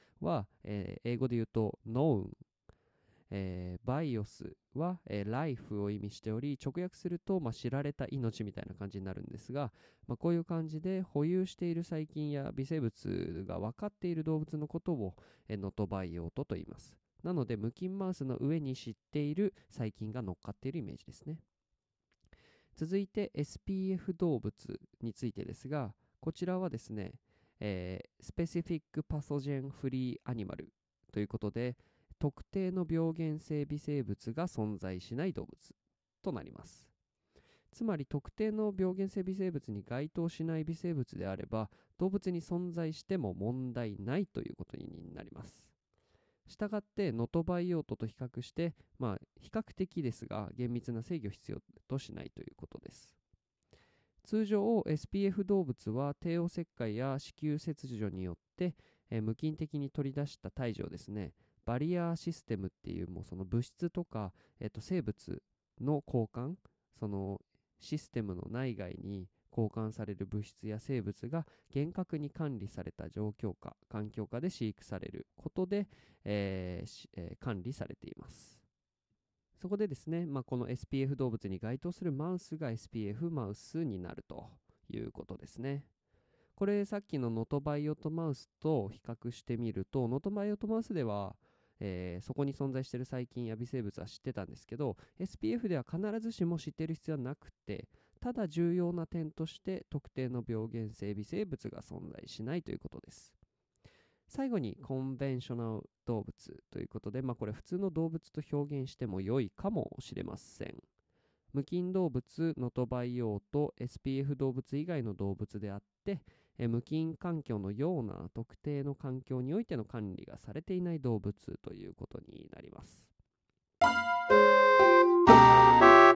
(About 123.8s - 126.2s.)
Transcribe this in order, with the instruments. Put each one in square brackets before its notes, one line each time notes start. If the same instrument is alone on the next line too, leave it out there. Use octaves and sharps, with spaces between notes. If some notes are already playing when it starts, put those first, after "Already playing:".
[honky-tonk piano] F5 B5 F6
[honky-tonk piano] G#3 [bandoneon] C5 [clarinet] C#5
[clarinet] F4 [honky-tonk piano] G4
[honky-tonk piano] C#2 B2 A4 [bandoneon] G4 [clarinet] A#5
[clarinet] F4 [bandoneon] G4 C#5 E5